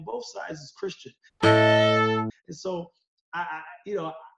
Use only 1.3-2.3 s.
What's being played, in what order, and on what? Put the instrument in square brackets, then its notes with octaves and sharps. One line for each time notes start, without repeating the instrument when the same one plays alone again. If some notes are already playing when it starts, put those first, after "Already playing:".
[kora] A2 [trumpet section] A4 [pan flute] D#5